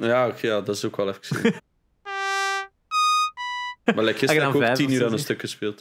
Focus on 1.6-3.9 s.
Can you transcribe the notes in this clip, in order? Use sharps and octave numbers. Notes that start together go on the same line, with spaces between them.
G4
D#6
B5